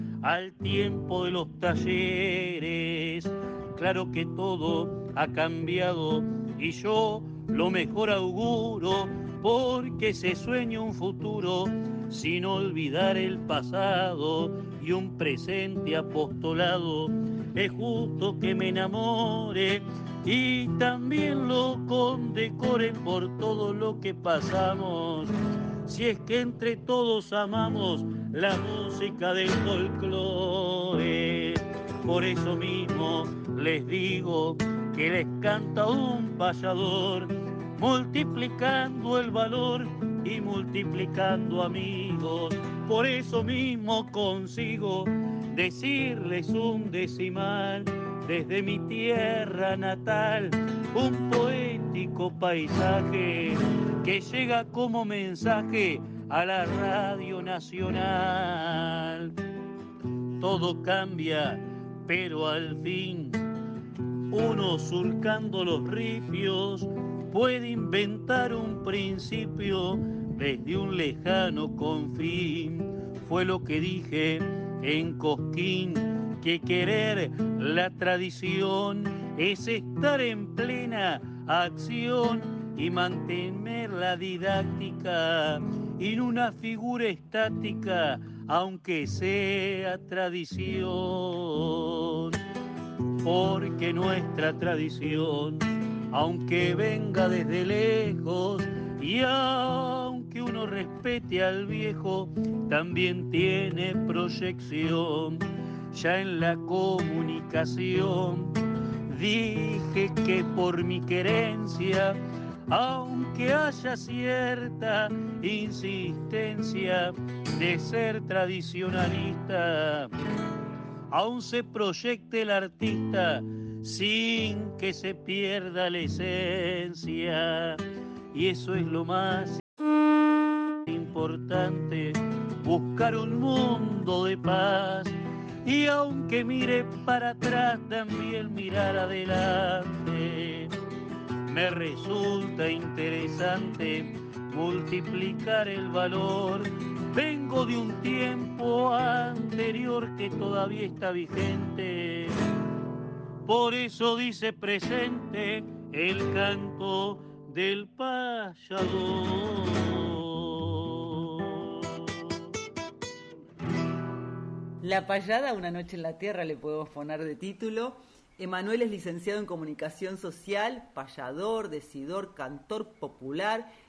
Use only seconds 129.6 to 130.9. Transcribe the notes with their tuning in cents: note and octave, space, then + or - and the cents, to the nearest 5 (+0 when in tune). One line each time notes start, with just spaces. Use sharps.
D#4 -45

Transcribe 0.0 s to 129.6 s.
al tiempo de los talleres. Claro que todo ha cambiado y yo lo mejor auguro porque se sueña un futuro sin olvidar el pasado y un presente apostolado. Es justo que me enamore y también lo condecore por todo lo que pasamos. Si es que entre todos amamos la música del folclore, por eso mismo les digo que les canta un payador, multiplicando el valor y multiplicando amigos. Por eso mismo consigo decirles un decimal desde mi tierra natal, un poético paisaje que llega como mensaje a la radio nacional. Todo cambia, pero al fin uno surcando los ripios puede inventar un principio desde un lejano confín. Fue lo que dije en Cosquín, que querer la tradición es estar en plena acción y mantener la didáctica en una figura estática, aunque sea tradición. Porque nuestra tradición, aunque venga desde lejos y aunque uno respete al viejo, también tiene proyección. Ya en la comunicación dije que por mi querencia aunque haya cierta insistencia de ser tradicionalista, aún se proyecte el artista sin que se pierda la esencia. Y eso es lo más